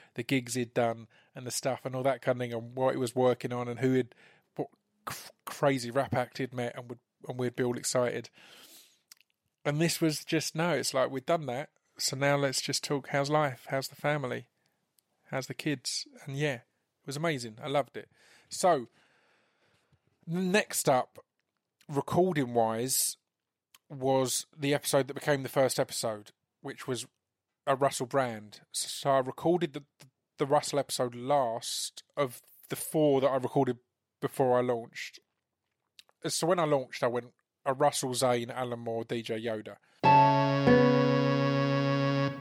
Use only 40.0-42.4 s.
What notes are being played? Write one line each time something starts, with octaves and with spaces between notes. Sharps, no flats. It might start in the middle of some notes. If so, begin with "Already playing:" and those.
C#3 E5 A5
B3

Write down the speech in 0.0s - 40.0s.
the gigs he'd done and the stuff and all that kind of thing and what he was working on and who had what crazy rap act he'd met and would and we'd be all excited. And this was just no, it's like we've done that. So now let's just talk how's life? How's the family? How's the kids? And yeah, it was amazing. I loved it. So next up, recording wise, was the episode that became the first episode, which was a Russell Brand. So I recorded the the Russell episode last of the four that I recorded before I launched. So when I launched, I went a Russell Zane, Alan Moore, DJ Yoda,